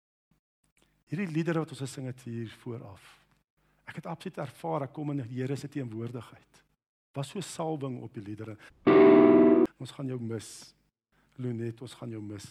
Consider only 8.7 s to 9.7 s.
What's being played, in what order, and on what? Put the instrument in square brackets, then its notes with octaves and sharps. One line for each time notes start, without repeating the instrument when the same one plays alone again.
[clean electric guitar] B3 D#4 E4 F#4 G4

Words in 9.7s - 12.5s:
Ons gaan jou mis. Lunet, ons gaan jou mis.